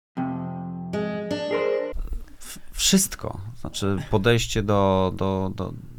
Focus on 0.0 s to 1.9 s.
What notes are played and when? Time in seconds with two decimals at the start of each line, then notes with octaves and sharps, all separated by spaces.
0.17 F2 C3
0.93 G#3
1.31 D4
1.51 G#4 A#4 C5